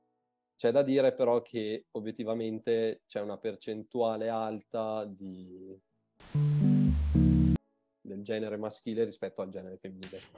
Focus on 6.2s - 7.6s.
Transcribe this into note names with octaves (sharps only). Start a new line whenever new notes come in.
D3
G3 B3
D2
C#3 F3 A#3 D#4